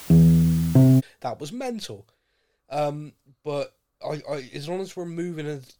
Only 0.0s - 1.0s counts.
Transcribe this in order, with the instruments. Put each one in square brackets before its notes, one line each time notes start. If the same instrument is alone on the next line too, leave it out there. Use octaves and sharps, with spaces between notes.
[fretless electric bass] E2
C3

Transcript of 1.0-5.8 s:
that was mental. Um, but I, I, as long as we're moving in,